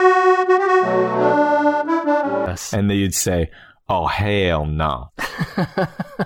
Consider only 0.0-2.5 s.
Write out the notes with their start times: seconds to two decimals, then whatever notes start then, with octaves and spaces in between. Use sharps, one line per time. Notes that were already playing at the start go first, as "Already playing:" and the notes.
Already playing: F#4
0.48 F#4
0.58 G4
0.67 F#4
0.83 B2 F#3 A3
1.19 D4
1.87 E4
2.05 D4
2.21 A2 G3 C#4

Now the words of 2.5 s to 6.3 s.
us, and you'd say, "Oh hell no,"